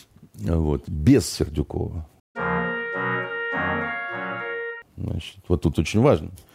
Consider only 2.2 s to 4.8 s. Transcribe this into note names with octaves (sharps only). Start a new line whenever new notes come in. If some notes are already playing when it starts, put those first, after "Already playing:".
D#2 C#3 F3 A#3 A#4
B2 F#3 C#4
A#4
F2 D#3 F#3 A#3 C#4
C#5 F5
A#2 F#3 C#4
A#4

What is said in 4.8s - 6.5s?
Значит, вот тут очень важно